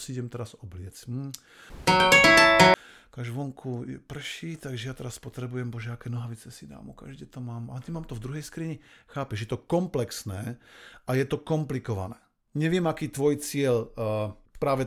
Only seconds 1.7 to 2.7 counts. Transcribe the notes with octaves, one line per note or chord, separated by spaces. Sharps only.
F#3
G5
C#5
E4
A5
F#3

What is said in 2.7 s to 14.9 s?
ukáž vonku prší, takže ja teraz potrebujem, bože, aké nohavice si dám, ukáž, kde to mám. A ty mám to v druhej skrini. Chápeš, je to komplexné a je to komplikované. Neviem, aký tvoj cieľ uh, práve